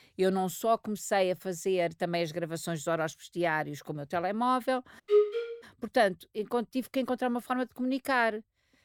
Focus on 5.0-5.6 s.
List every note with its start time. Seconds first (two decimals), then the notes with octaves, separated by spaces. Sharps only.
5.09 G#4
5.33 A#4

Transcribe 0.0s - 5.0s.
eu não só comecei a fazer também as gravações dos horóscopos diários com o meu telemóvel,